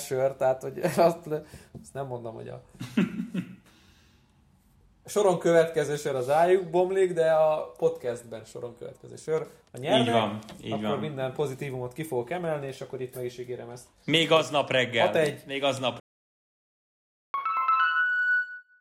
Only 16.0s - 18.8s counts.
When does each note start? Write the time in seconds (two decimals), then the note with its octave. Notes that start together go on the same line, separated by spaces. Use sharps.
17.34 C#6
17.45 E6
17.57 C6
17.68 E6
17.80 F#6